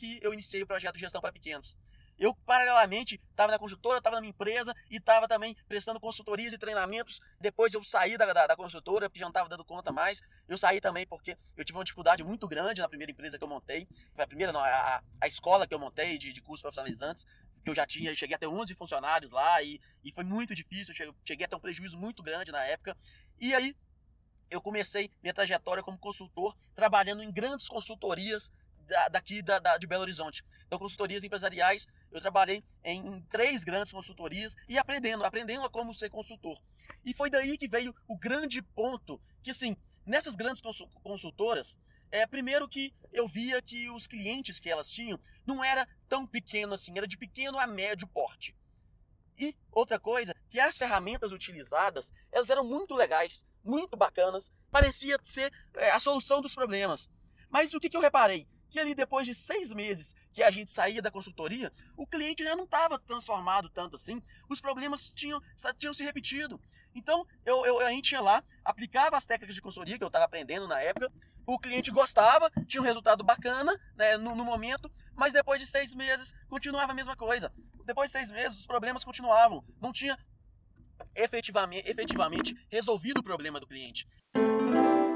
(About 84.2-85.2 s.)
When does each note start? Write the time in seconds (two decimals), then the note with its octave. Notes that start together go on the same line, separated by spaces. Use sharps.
84.35 A3 C4
84.59 C4
84.67 B3
84.72 C4 E4 G4
84.83 D4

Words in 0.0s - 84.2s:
que eu iniciei o projeto Gestão para Pequenos. Eu, paralelamente, estava na consultora, estava na minha empresa e estava também prestando consultorias e treinamentos. Depois eu saí da, da, da consultora, porque já não estava dando conta mais. Eu saí também porque eu tive uma dificuldade muito grande na primeira empresa que eu montei. A primeira, não, a, a escola que eu montei de, de cursos profissionalizantes que eu já tinha, eu cheguei a ter 11 funcionários lá e, e foi muito difícil, cheguei, cheguei a ter um prejuízo muito grande na época. E aí eu comecei minha trajetória como consultor, trabalhando em grandes consultorias daqui da, da, de Belo Horizonte. Então, consultorias empresariais, eu trabalhei em três grandes consultorias e aprendendo, aprendendo a como ser consultor. E foi daí que veio o grande ponto, que assim, nessas grandes consultoras, é, primeiro que eu via que os clientes que elas tinham não era tão pequeno assim, era de pequeno a médio porte. E outra coisa, que as ferramentas utilizadas, elas eram muito legais, muito bacanas, parecia ser é, a solução dos problemas. Mas o que, que eu reparei? Que ali depois de seis meses que a gente saía da consultoria, o cliente já não estava transformado tanto assim, os problemas tinham, tinham se repetido. Então, eu, eu, a gente ia lá, aplicava as técnicas de consultoria que eu estava aprendendo na época, o cliente gostava, tinha um resultado bacana né, no, no momento, mas depois de seis meses continuava a mesma coisa. Depois de seis meses, os problemas continuavam. Não tinha efetivamente, efetivamente resolvido o problema do cliente.